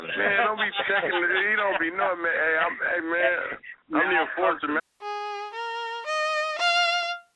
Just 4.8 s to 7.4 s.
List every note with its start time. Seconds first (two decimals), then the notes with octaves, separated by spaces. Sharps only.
5.02 G#4
5.53 A#4
6.06 D#5
6.58 F5